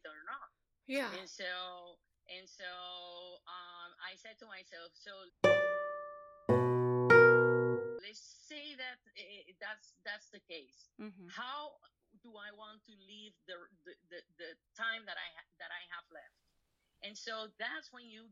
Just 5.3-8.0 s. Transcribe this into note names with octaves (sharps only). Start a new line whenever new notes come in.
D5
B2
A#4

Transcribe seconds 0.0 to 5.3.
or not. Yeah. And so and so um, I said to myself, so